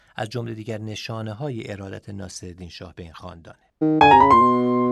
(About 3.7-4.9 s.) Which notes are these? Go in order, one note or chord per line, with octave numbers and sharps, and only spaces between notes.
D#3
D3 G#5
C3 A#5
C#3 B5
A#2 C6
B2